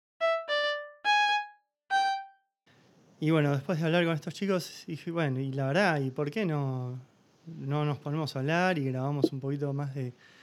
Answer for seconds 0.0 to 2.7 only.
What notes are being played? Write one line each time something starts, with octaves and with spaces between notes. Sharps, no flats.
E5
D5
G#5
G5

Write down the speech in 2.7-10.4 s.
Y bueno, después de hablar con estos chicos, dije, bueno, y la verdad, ¿y por qué no, no nos ponemos a hablar y grabamos un poquito más de